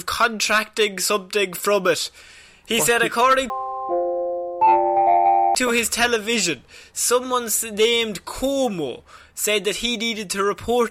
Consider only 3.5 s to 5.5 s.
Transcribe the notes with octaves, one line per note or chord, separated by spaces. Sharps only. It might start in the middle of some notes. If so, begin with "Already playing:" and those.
Already playing: G4 C5 G5 C6
F4 C5 F5
A5
F4 D5 G5
G5
F5
G5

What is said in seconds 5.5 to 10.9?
to his television, someone named Como said that he needed to report